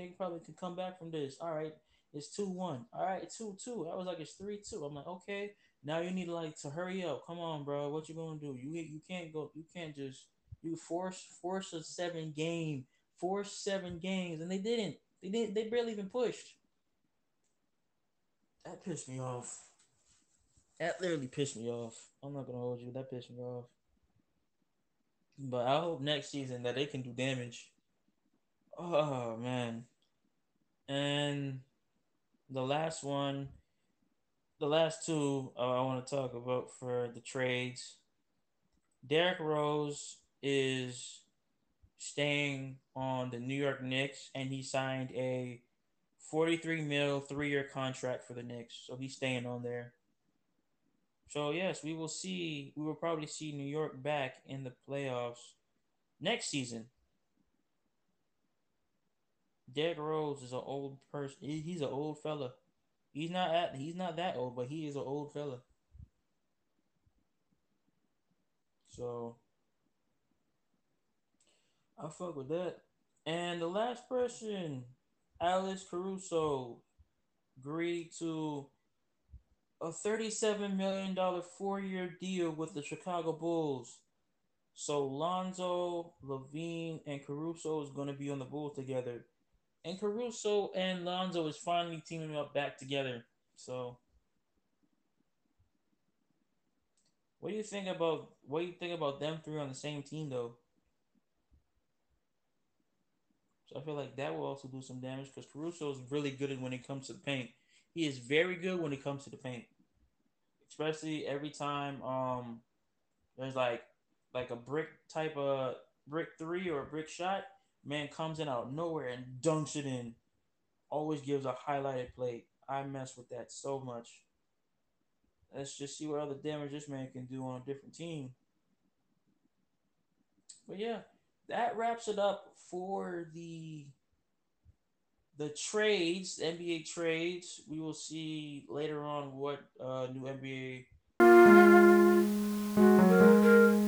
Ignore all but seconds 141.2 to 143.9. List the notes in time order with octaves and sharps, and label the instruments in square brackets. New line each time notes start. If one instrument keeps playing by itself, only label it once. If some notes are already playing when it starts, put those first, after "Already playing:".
Already playing: [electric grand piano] A#3 [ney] F4
[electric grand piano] G#3
[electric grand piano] G#3 [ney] F#4
[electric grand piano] F#3
[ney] A#4
[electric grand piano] G#3
[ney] A#4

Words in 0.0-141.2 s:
they could probably could come back from this. All right, it's two one. All right, two two. I was like, it's three two. I'm like, okay, now you need like to hurry up. Come on, bro. What you gonna do? You you can't go. You can't just you force force a seven game, force seven games, and they didn't. They didn't. They barely even pushed. That pissed me off. That literally pissed me off. I'm not gonna hold you. That pissed me off. But I hope next season that they can do damage. Oh man. And the last one, the last two uh, I want to talk about for the trades. Derrick Rose is staying on the New York Knicks and he signed a 43 mil three year contract for the Knicks. So he's staying on there. So yes, we will see. We will probably see New York back in the playoffs next season. Derrick Rose is an old person. He's an old fella. He's not at. He's not that old, but he is an old fella. So I fuck with that. And the last person, Alex Caruso, agreed to a $37 million four year deal with the Chicago Bulls. So Lonzo, LaVine, and Caruso is going to be on the Bulls together. And Caruso and Lonzo is finally teaming up back together. So what do you think about what do you think about them three on the same team though? So I feel like that will also do some damage because Caruso is really good when it comes to the paint. He is very good when it comes to the paint especially every time um there's like like a brick type of brick three or a brick shot, man comes in out of nowhere and dunks it in. Always gives a highlighted play. I mess with that so much. Let's just see what other damage this man can do on a different team. But yeah, that wraps it up for the the trades, NBA trades, we will see later on what uh, new NBA,